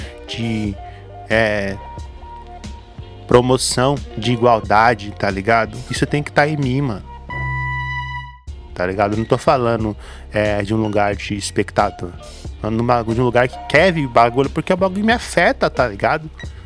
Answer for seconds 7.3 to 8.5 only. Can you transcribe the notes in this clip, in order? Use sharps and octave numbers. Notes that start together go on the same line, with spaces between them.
C2 B5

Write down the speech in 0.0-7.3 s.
de é, promoção, de igualdade, tá ligado? Isso tem que estar em mim, mano.